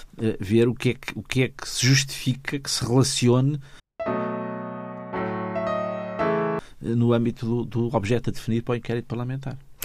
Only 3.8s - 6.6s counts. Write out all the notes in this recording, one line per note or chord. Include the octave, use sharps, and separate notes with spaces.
E5
B2 F#3 A3 D#5
A2 F#3 A3
E5
D#5
C#3 E3 A3 E5